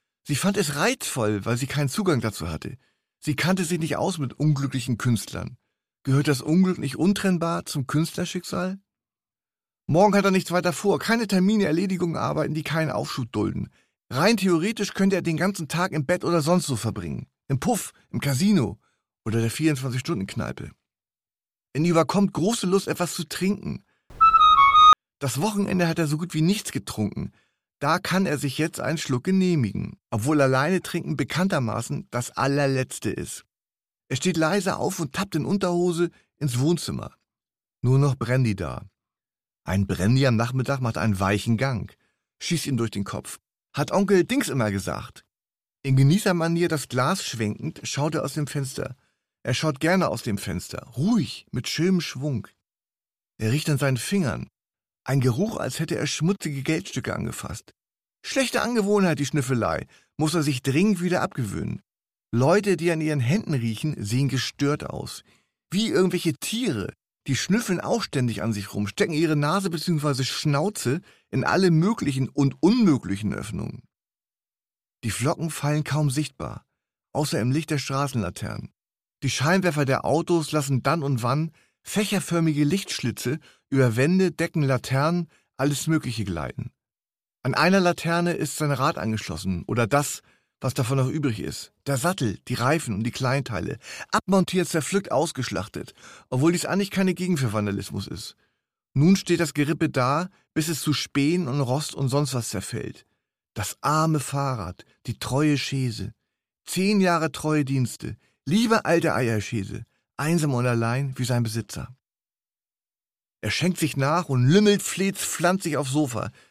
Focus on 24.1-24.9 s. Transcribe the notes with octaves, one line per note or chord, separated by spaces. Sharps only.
E6
E6
D#6
C#6
D#6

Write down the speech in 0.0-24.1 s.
Sie fand es reizvoll, weil sie keinen Zugang dazu hatte. Sie kannte sich nicht aus mit unglücklichen Künstlern. Gehört das Unglück nicht untrennbar zum Künstlerschicksal? Morgen hat er nichts weiter vor, keine Termine, Erledigungen arbeiten, die keinen Aufschub dulden. Rein theoretisch könnte er den ganzen Tag im Bett oder sonst so verbringen. Im Puff, im Casino oder der 24-Stunden-Kneipe. Ihn überkommt große Lust, etwas zu trinken.